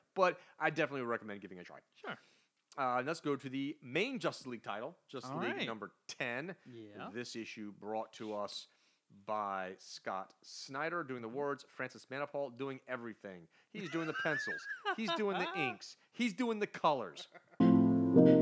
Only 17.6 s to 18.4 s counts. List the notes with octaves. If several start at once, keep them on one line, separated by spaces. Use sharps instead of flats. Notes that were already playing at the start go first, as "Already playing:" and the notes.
Already playing: A2 F3 C4
C3 F3 A#3 D#4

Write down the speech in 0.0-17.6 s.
But I definitely would recommend giving it a try. sure. Uh, let's go to the main Justice League title, Justice All League right. number 10. Yeah. This issue brought to us by Scott Snyder doing the words, Francis Manapul doing everything. He's doing the pencils, he's doing the inks, he's doing the colors.